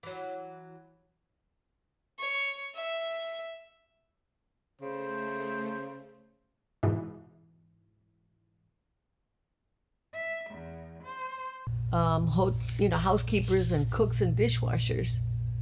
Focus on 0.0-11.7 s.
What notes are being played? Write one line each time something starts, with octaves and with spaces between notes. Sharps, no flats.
E3 F#3
C#5
E5
C#3 A3 C5
G#2 B2 E3
E5
E2
C5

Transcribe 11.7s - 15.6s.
um, ho- you know housekeepers and cooks and dishwashers